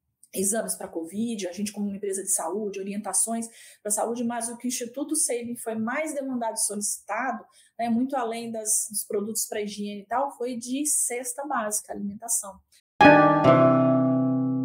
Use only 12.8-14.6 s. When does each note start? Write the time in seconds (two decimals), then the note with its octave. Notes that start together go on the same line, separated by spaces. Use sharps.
13.01 D#3 D4 G4 G#5
13.44 C3 E3